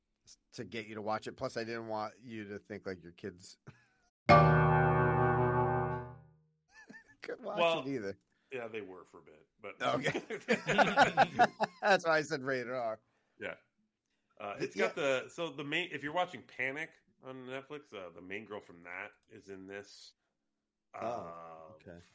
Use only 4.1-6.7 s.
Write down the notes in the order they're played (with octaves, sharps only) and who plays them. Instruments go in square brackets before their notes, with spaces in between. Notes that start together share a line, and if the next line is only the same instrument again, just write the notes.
[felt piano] D#2 [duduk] B2 [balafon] D5 F5 D6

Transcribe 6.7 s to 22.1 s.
could watch Well, it either. Yeah, they were for a bit, but Okay, that's why I said rated R. Yeah. Uh, it's got the so the main if you're watching Panic on Netflix, uh, the main girl from that is in this. Uh, Oh, okay.